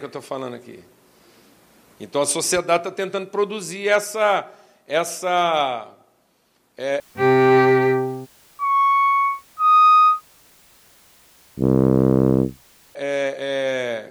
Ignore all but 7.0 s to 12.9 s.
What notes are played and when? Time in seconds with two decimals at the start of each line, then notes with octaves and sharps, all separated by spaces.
7.18 C3 G4
8.61 C#6
9.59 D#6
11.60 C2